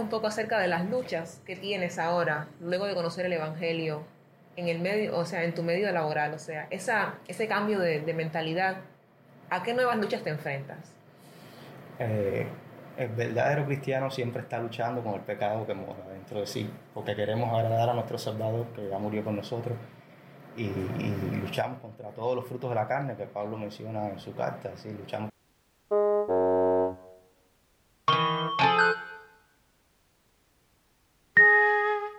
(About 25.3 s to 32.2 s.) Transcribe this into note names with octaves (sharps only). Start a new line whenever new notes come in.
G#3
F#2
D#3 E3 C#6 G7
F3 G#4 A4
F#6 G6
G#4 A#6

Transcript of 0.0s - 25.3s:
un poco acerca de las luchas que tienes ahora, luego de conocer el Evangelio, en el medio, o sea, en tu medio laboral, o sea, esa, ese cambio de, mentalidad, ¿a qué nuevas luchas te enfrentas? Eh, el verdadero cristiano siempre está luchando con el pecado que mora dentro de sí, porque queremos agradar a nuestro Salvador que ya murió con nosotros y, luchamos contra todos los frutos de la carne que Pablo menciona en su carta, ¿sí? luchamos